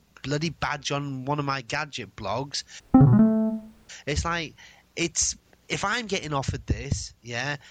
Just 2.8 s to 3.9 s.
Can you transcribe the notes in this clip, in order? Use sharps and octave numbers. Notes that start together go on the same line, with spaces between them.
C4
C#3
B2
G#3
A3